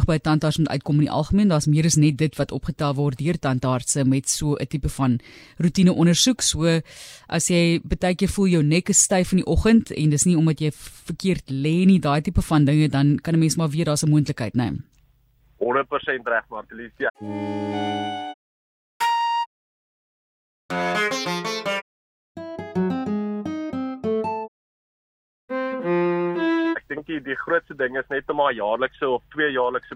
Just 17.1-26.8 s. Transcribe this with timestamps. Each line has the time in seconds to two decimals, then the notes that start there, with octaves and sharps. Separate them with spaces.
17.22 G#2 D4 G#4
17.73 F#5
19.01 A#5
20.70 F2
20.95 G#3
21.11 C4
21.26 F3
21.45 A3
21.66 G3
22.37 E4
22.59 G#4
22.75 F#3
22.90 C4
23.06 G#3
23.45 D#4
23.73 C4
24.04 A3
24.24 A5
25.51 C4
25.83 F3
26.38 E4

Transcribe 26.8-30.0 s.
ek dink die, die grootste ding is net om 'n jaarlikse of twee jaarlikse